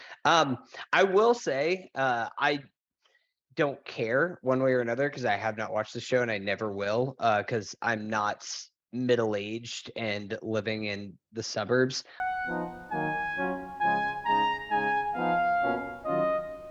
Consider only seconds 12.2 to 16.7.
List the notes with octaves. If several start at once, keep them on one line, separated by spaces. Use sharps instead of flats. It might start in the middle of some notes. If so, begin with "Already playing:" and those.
Already playing: F#5
F3 B3 D#4
D#3 F#3 A#3 D#4 G#5
F#3 C#4 F4
C#3 F3 G#3 G#5
C#3 G#3 D#4 A#5
C#3 G#3 D#4 G#5
F3 B3 D#4 F5
B2 A#3 C#4 F4
D#3 F#3 C#4 F4 D#5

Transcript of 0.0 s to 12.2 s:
um, I will say, uh, I don't care one way or another because I have not watched the show and I never will, uh because I'm not middle aged and living in the suburbs.